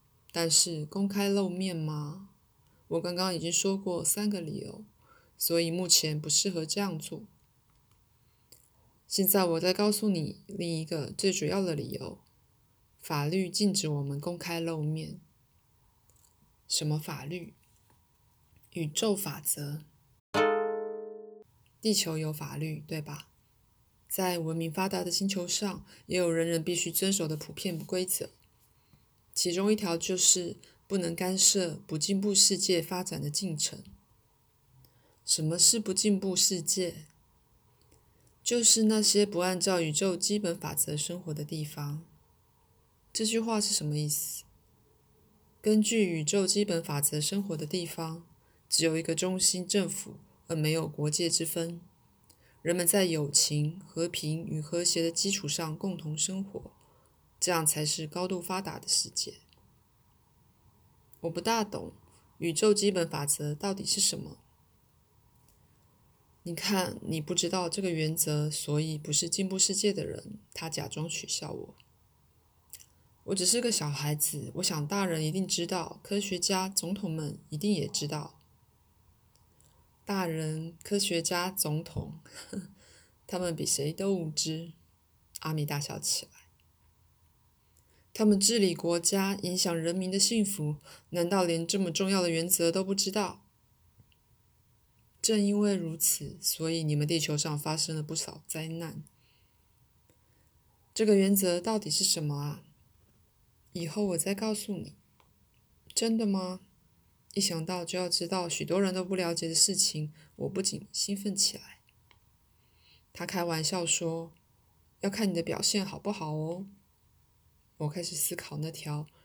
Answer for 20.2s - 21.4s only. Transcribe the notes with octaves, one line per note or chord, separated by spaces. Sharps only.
G#3 D#4 F4 A4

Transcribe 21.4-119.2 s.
地球有法律，对吧？在文明发达的星球上，也有人人必须遵守的普遍规则。其中一条就是不能干涉不进步世界发展的进程。什么是不进步世界？就是那些不按照宇宙基本法则生活的地方。这句话是什么意思？根据宇宙基本法则生活的地方，只有一个中心政府，而没有国界之分。人们在友情、和平与和谐的基础上共同生活，这样才是高度发达的世界。我不大懂宇宙基本法则到底是什么。你看，你不知道这个原则，所以不是进步世界的人。他假装取笑我。我只是个小孩子，我想大人一定知道，科学家、总统们一定也知道。大人、科学家、总统，他们比谁都无知。阿米大笑起来。他们治理国家，影响人民的幸福，难道连这么重要的原则都不知道？正因为如此，所以你们地球上发生了不少灾难。这个原则到底是什么啊？以后我再告诉你。真的吗？一想到就要知道许多人都不了解的事情，我不仅兴奋起来。他开玩笑说：“要看你的表现好不好哦。”我开始思考那条